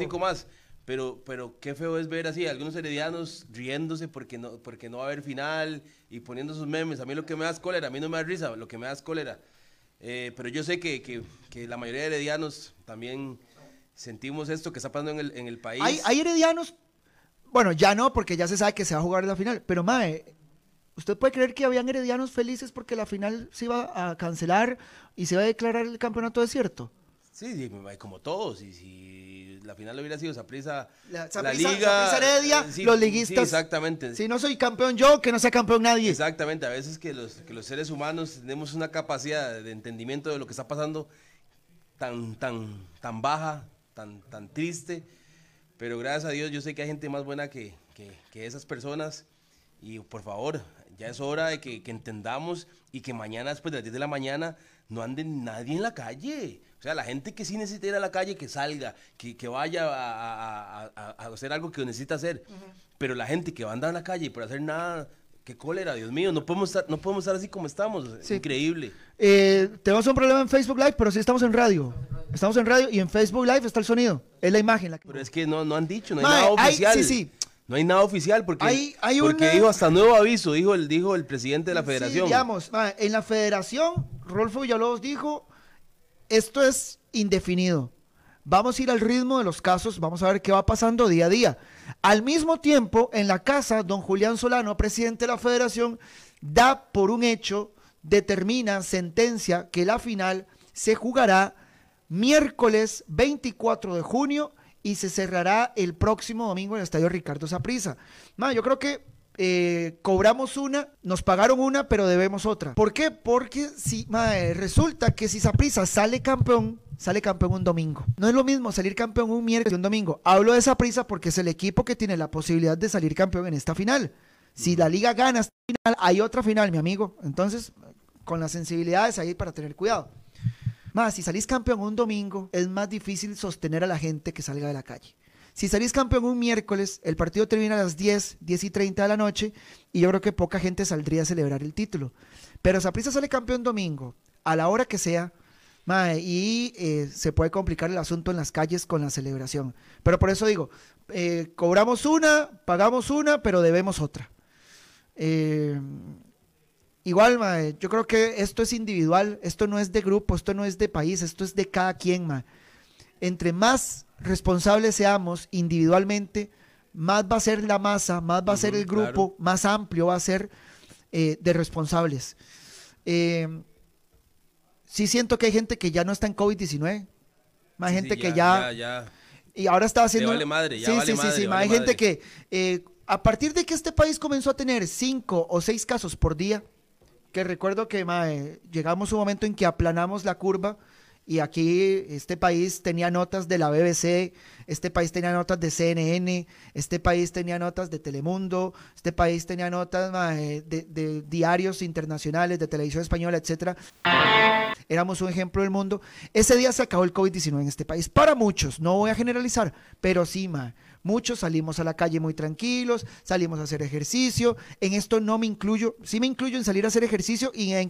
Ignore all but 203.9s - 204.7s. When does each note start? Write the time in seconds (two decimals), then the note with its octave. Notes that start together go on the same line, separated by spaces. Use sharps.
204.06 F3
204.12 C3
204.19 D#3
204.25 A3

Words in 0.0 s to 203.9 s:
un tico más. Pero, pero qué feo es ver así, algunos heredianos riéndose porque no, porque no va a haber final y poniendo sus memes. A mí lo que me da es cólera, a mí no me da risa, lo que me da es cólera. Eh, pero yo sé que, que, que la mayoría de heredianos también sentimos esto que está pasando en el, en el país. Hay, hay heredianos, bueno, ya no, porque ya se sabe que se va a jugar la final, pero mae, ¿usted puede creer que habían heredianos felices porque la final se iba a cancelar y se iba a declarar el campeonato desierto? Sí, sí, como todos. Y si la final hubiera sido Saprissa, La, la, liga. Heredia, eh, sí, los sí, liguistas. exactamente. Si no soy campeón yo, que no sea campeón nadie. Exactamente, a veces que los, que los seres humanos tenemos una capacidad de entendimiento de lo que está pasando tan, tan, tan baja, tan, tan triste, pero gracias a Dios yo sé que hay gente más buena que, que, que esas personas y por favor, ya es hora de que, que entendamos y que mañana después de las 10 de la mañana no ande nadie en la calle. O sea, la gente que sí necesita ir a la calle, que salga, que, que vaya a, a- a- a hacer algo que necesita hacer. Pero la gente que va a andar en la calle por hacer nada, qué cólera, Dios mío, no podemos estar, no podemos estar así como estamos. Es Sí. Increíble. Eh, tenemos un problema en Facebook Live, pero sí estamos en radio. Estamos en radio y en Facebook Live está el sonido. Es la imagen. La que- Pero es que no, no han dicho, no hay Mae, nada hay- oficial. sí, sí. No hay nada oficial porque, Hay- hay porque una- dijo hasta nuevo aviso, dijo el, dijo el presidente de la Sí, federación. digamos, en la federación, Rolfo Villalobos dijo, esto es indefinido. Vamos a ir al ritmo de los casos, vamos a ver qué va pasando día a día. Al mismo tiempo, en la casa, don Julián Solano, presidente de la federación, da por un hecho, determina, sentencia, que la final se jugará miércoles 24 de junio y se cerrará el próximo domingo en el estadio Ricardo Saprissa. Yo creo que eh, cobramos una, nos pagaron una, pero debemos otra. ¿Por qué? Porque si resulta que si Saprissa sale campeón, sale campeón un domingo. No es lo mismo salir campeón un miércoles que un domingo. Hablo de Saprissa porque es el equipo que tiene la posibilidad de salir campeón en esta final. Si la liga gana esta final, hay otra final, mi amigo. Entonces, con las sensibilidades ahí para tener cuidado. Más, si salís campeón un domingo, es más difícil sostener a la gente que salga de la calle. Si salís campeón un miércoles, el partido termina a las 10, 10 y 30 de la noche, y yo creo que poca gente saldría a celebrar el título. Pero Saprissa sale campeón domingo, a la hora que sea, mae, y eh, se puede complicar el asunto en las calles con la celebración. Pero por eso digo, eh, cobramos una, pagamos una, pero debemos otra. Eh, Igual, mae, yo creo que esto es individual, esto no es de grupo, esto no es de país, esto es de cada quien, mae. Entre más responsables seamos individualmente, más va a ser la masa, más va a ser el grupo, claro. más amplio va a ser eh, de responsables. Eh, sí siento que hay gente que ya no está en COVID-19, más Sí, gente sí, que ya, ya. y ahora está haciendo. vale madre, ya sí, vale sí, madre, sí, sí. vale Hay gente que eh, a partir de que este país comenzó a tener cinco o seis casos por día, que recuerdo que ma, eh, llegamos a un momento en que aplanamos la curva y aquí este país tenía notas de la BBC, este país tenía notas de CNN, este país tenía notas de Telemundo, este país tenía notas eh, de, de diarios internacionales, de televisión española, etcétera.